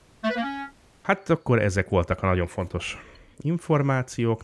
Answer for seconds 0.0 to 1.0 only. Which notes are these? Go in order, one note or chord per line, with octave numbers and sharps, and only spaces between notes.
A3
B4
A#3
C#4